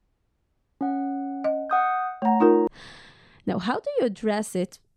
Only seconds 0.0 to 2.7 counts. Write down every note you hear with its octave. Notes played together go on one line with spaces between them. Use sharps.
C#4 F#5
D#5
F#5 D#6 G6
A3 C#5 F#5 A#5
D#4 F4 A#4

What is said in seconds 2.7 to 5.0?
Now, how do you address it?